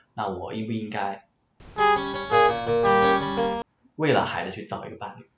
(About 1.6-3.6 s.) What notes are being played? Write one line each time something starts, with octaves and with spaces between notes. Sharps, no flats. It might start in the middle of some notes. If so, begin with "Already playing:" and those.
G3 G#4
C#4
C#4
A#2 G#4
A#2
A#2
G3 G4
C#4
G3
A#3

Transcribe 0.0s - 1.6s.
那我应不应该